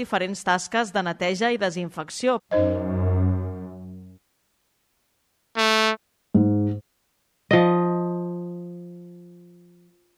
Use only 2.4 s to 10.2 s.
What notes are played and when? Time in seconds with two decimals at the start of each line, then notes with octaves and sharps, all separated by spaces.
2.51 F#2 D#4 C5 D#5
5.57 A3
6.34 G#2
7.51 F3 D#5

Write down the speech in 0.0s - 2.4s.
diferents tasques de neteja i desinfecció